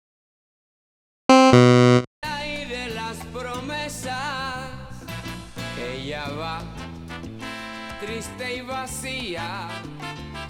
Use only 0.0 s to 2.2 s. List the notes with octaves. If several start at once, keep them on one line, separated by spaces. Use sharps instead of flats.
C4
B2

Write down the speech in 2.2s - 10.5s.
aire las promesas. Ella va triste y vacía,